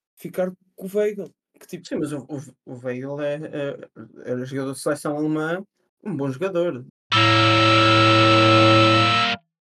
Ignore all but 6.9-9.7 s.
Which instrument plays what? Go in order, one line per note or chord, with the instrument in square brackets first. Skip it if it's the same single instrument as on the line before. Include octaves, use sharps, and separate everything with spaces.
[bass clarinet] A2 [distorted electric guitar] G3 A#3 [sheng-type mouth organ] E6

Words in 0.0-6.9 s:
ficar com o Weigl. Que tipo, Sim, mas o, o, o Weigl é, é, era jogador de seleção alemã, um bom jogador.